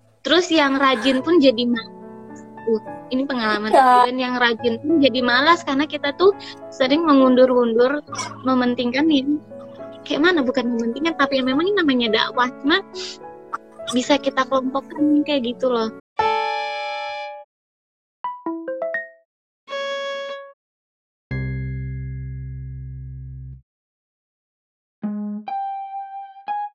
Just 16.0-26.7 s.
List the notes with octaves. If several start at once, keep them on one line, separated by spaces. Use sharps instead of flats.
A4 D5 G#5
B5
E4
C5
E5
A#6
C#5
C2 C3 G#6 C7
G#3
G5
G#5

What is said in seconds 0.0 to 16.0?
terus yang rajin pun jadi uh, ini pengalaman dan yang rajin. Jadi malas karena kita tuh sering mengundur-undur mementingkan ini. Kayak mana? Bukan mementingkan tapi yang memang ini namanya dakwah. Cuma bisa kita kelompokkan kayak gitu loh.